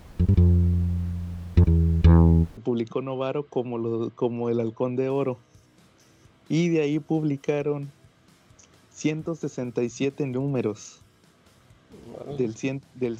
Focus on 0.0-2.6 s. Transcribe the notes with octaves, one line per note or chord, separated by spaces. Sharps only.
F2
G2
F2
F2
E2
E2